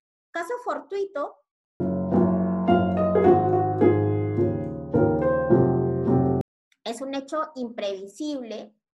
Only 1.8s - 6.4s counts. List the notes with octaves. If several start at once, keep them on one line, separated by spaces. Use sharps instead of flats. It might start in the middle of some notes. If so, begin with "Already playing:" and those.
Already playing: F#1 F#2 C#3 F3
F#1 F#2 F3
F#1 F#2 F3 F5
D#5
G#4
G#1 G#2 F3 F#4
F#4
G#1 G#2 F3 G#4
D#2 C#3 F3
D#2 C#3 F3 A#4
C5
F1 F2 C3 F#3
F1 F2 C3 F#3